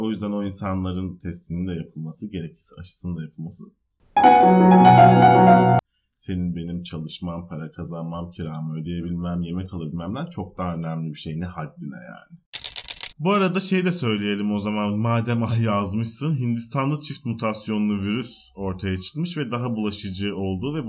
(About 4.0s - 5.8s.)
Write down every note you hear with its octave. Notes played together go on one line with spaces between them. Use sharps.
G#5
B3 F#5
F#3
F#3
G#5
B2
F#5
F#3 F5
B3 G#5
F#5
F#3
F5
B2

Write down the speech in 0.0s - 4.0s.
o yüzden o insanların testinin de yapılması, gerekirse aşısının da yapılması